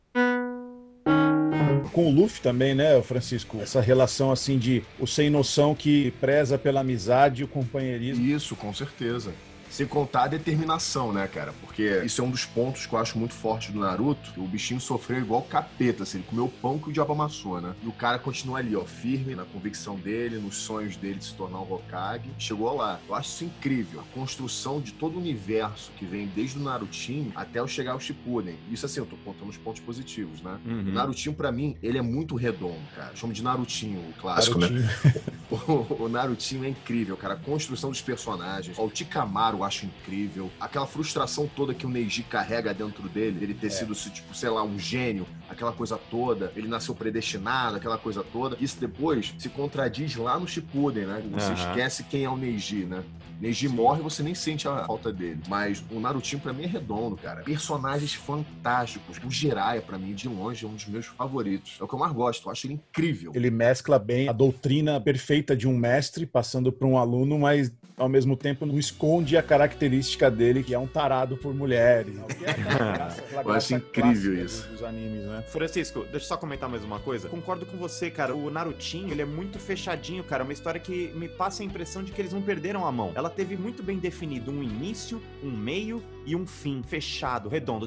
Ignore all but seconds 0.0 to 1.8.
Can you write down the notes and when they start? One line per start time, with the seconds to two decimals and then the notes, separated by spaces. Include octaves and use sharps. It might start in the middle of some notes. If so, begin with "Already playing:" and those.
0.16 B3
1.06 D#3 C#4
1.52 D#3 D#4
1.60 D3
1.67 C#3